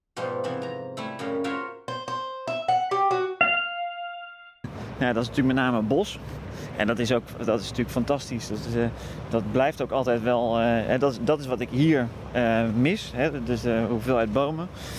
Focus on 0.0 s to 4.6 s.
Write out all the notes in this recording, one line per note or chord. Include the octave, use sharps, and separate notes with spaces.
G#2 B2 F3 G3 D#4
C3 E3 F3 B3
F2 A#5
G3 A3 E4
F#2 A2 C#3 G3 A#3 C#4
F4 F#4 A#4 C5 C#5 E5
C5
C5
E5
F#5
G4
F#4
F5